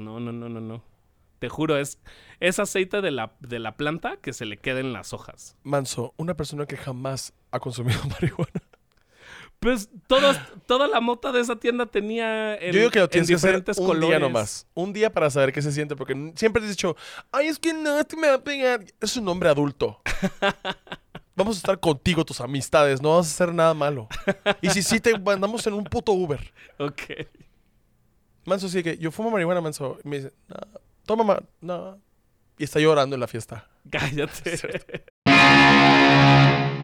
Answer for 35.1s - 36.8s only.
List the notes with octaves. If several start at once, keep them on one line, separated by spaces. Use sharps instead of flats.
C#3 F4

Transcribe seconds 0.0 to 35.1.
No, no, no, no, no. Te juro, es, es aceite de la, de la planta que se le queda en las hojas. Manso, una persona que jamás ha consumido marihuana. Pues todos, toda la mota de esa tienda tenía en, Yo digo que lo en tienes que hacer un colores. día nomás. Un día para saber qué se siente. Porque siempre te has dicho, ay, es que no, este me va a pegar. Es un hombre adulto. Vamos a estar contigo, tus amistades. No vas a hacer nada malo. Y si sí, te mandamos en un puto Uber. Ok. Manso sigue que yo fumo marihuana, Manso. Y me dice, no, toma, ma no. Y está llorando en la fiesta. Cállate.